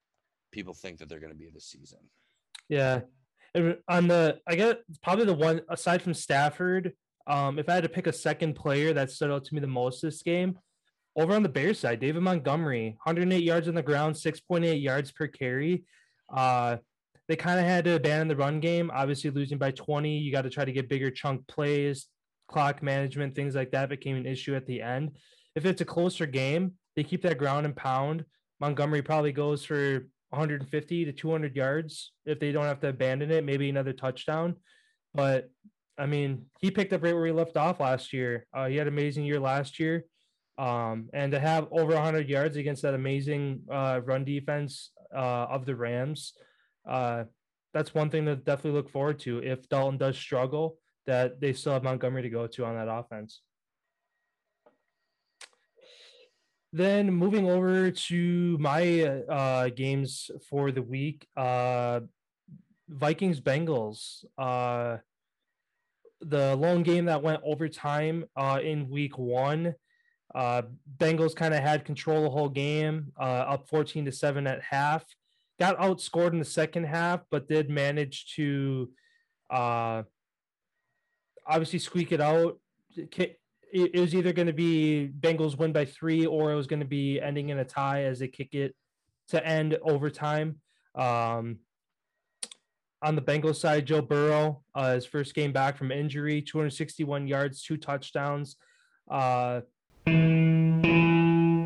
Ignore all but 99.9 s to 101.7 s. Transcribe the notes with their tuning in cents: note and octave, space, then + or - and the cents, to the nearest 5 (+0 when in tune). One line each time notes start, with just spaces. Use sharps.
E3 -35
E3 +20